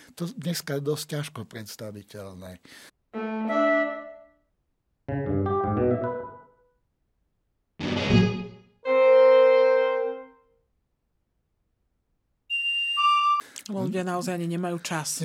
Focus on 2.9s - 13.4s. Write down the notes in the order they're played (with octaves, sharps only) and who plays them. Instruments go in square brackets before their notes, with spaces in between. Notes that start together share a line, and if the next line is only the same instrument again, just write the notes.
[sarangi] A3
[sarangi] D4 [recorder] E5
[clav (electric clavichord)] C#3
G2
G4
G#2
B2
E5
B4
[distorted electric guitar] G2 B2
G#3 C#4
[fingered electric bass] A#2 F#3 [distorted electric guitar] G#4
[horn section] C4 A#4 C5
[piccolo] F7
[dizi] D6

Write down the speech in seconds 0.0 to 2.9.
To dneska je dosť ťažko predstaviteľné.